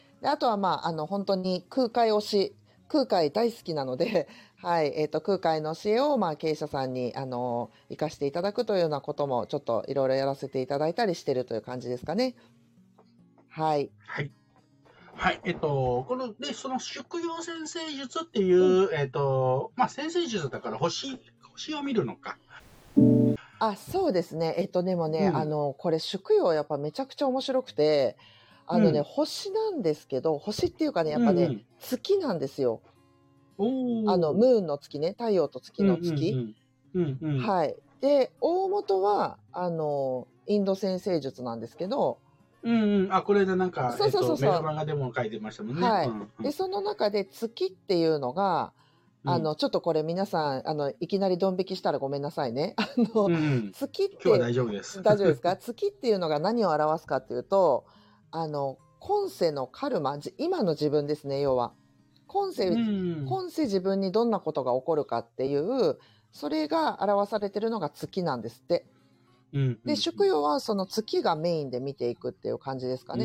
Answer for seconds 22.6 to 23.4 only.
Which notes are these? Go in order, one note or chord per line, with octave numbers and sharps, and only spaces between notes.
B2 A3 D4